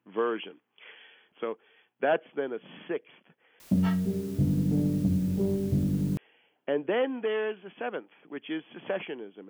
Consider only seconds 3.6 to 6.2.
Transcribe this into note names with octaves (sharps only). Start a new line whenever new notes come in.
F#2
G3
G1
D3
F#2
G3
G1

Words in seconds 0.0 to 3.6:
version. So that's then a sixth.